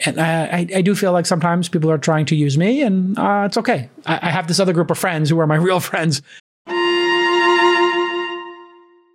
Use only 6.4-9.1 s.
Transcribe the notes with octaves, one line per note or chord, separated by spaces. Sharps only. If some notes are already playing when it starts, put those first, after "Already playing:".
F4 A#5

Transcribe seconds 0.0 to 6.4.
And I, I, do feel like sometimes people are trying to use me, and uh, it's okay. I, I, have this other group of friends who are my real friends,